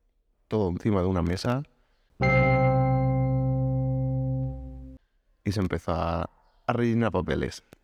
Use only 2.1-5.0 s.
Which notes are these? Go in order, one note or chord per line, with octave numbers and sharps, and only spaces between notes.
B1 C3 C4 C7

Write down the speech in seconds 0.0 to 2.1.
todo encima de una mesa